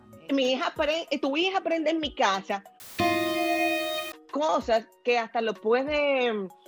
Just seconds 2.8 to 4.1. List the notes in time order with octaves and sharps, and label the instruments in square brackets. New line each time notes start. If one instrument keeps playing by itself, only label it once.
[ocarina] E4 [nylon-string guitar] F4 [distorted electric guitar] D#5 [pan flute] F5